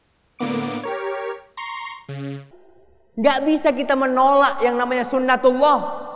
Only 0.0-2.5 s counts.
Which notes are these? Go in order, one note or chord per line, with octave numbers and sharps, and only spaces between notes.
A2 D3 A#3 B3 D6 D7
G4 A#4 C#5
A#5 C6 C#6 C7
C#3